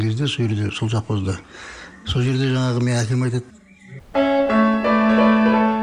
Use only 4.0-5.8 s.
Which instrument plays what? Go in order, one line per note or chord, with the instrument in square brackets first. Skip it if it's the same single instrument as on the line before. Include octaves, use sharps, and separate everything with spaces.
[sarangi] C#4 [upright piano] E5 G#5
[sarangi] A3 [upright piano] C#5 E5
[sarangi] A3 [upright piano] B4 D5
[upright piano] C#5
B4 D5
B4
A4 C#5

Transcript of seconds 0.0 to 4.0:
кезде сол жерде сол совхозда сол жерде жаңағы менің әкем айтады